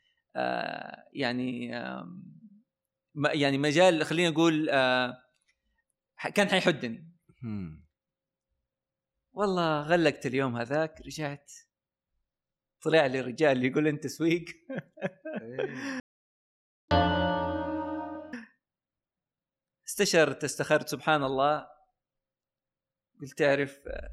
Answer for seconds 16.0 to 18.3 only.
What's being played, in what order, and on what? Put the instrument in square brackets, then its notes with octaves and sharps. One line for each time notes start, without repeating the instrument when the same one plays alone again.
[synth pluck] F2 [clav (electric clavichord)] D4 [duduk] D#4 [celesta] C#5 F5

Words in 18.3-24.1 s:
استشرت استخرت سبحان الله قلت تعرف